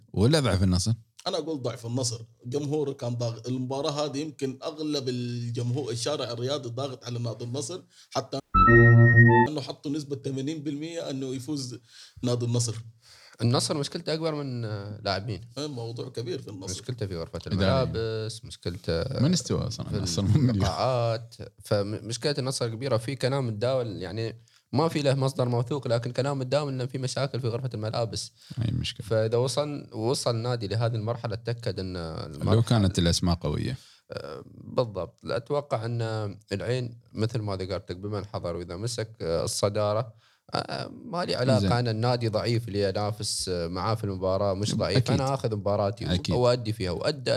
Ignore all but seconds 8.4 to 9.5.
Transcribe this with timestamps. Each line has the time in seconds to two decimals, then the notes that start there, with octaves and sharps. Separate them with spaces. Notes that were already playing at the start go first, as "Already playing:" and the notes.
8.54 F#1 E6
8.67 A#2 A#6
9.14 A#2
9.28 A5